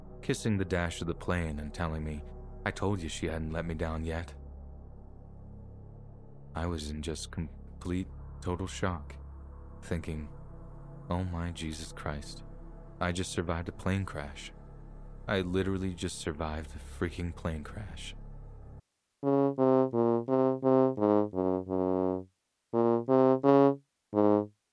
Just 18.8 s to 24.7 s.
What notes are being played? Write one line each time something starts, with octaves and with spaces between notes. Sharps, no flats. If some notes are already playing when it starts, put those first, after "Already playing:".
C#3
C3
A#2
C3
C3
G#2
F#2
F#2
A#2
C3
C#3
G#2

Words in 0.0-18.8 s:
kissing the dash of the plane and telling me, I told you she hadn't let me down yet. I was in just complete, total shock, thinking, oh my Jesus Christ, I just survived a plane crash. I literally just survived a freaking plane crash.